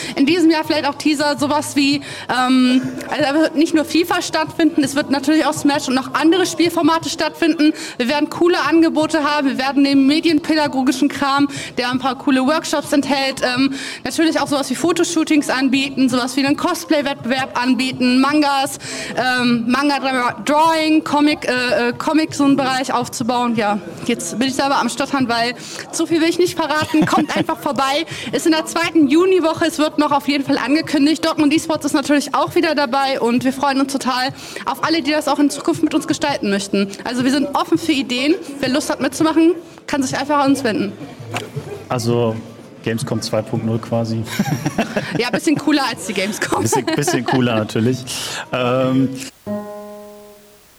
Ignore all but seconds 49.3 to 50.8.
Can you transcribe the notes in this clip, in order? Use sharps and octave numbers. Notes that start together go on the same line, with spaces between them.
G#3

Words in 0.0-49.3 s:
In diesem Jahr vielleicht auch Teaser, sowas wie, ähm, also nicht nur FIFA stattfinden, es wird natürlich auch Smash und noch andere Spielformate stattfinden. Wir werden coole Angebote haben, wir werden neben medienpädagogischen Kram, der ein paar coole Workshops enthält, ähm, natürlich auch sowas wie Fotoshootings anbieten, sowas wie einen Cosplay-Wettbewerb anbieten, Mangas, ähm, Manga-Drawing, Comic, äh, äh, Comic so einen Bereich aufzubauen. Ja, jetzt bin ich selber am Stottern, weil zu viel will ich nicht verraten. Kommt einfach vorbei. Ist in der zweiten Juniwoche, es wird noch auf jeden Fall angekündigt. Dortmund Esports ist natürlich auch wieder dabei und wir wir freuen uns total auf alle, die das auch in Zukunft mit uns gestalten möchten. Also wir sind offen für Ideen. Wer Lust hat mitzumachen, kann sich einfach an uns wenden. Also Gamescom 2.0 quasi. Ja, ein bisschen cooler als die Gamescom. Bisschen, bisschen cooler natürlich. Ähm,